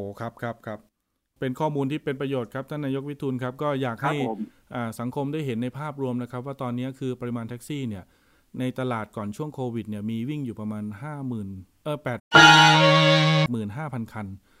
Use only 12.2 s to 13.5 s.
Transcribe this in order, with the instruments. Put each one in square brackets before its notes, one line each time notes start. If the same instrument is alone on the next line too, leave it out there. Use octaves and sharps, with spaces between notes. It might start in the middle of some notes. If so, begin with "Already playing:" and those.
[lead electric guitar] D#3 [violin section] G#5 A#5 F#6 [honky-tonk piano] F6 G#6
[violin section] C#5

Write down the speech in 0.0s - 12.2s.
ครับครับครับเป็นข้อมูลที่เป็นประโยชน์ครับท่านนายกวิทูลครับก็อยากครับให้ผมอ่าสังคมได้เห็นในภาพรวมนะครับ ว่าตอนนี้คือปริมาณแท็กซี่เนี่ย ในตลาดก่อนช่วงโควิดเนี่ยมีวิ่งอยู่ประมาณ 5 0,000เออ